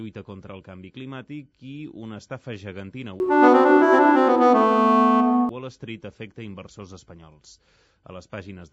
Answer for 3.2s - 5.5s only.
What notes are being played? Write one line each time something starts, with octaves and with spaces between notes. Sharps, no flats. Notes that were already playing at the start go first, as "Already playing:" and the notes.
Already playing: F#4
D4
B3
C4
D4
E4
C4
D4
E4
C4 F#4
B3
E4
B3
A3 C4
B3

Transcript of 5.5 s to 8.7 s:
Wall Street afecta inversors espanyols. A les pàgines